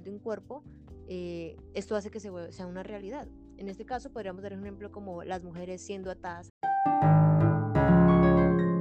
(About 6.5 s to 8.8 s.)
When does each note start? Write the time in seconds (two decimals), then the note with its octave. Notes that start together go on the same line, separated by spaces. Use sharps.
6.63 G5
6.85 D4
7.01 G#1
7.40 A2
7.75 C#2
7.88 F3
8.08 C#6
8.23 C#5
8.37 C5
8.59 A#6